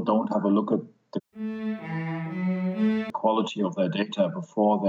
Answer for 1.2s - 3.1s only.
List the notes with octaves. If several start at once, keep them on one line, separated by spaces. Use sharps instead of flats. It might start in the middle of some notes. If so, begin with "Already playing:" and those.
A3
E3
F#3
A3